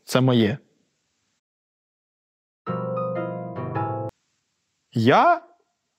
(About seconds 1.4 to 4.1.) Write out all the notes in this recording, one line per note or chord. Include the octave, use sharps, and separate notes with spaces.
B2 F3 G3 A#4 E6
D#6
E4 F4 D#5 F5
G1 B2 B3 F#4 G4
A2 C3 A4 A#4 G#5 E6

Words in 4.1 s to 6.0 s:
Я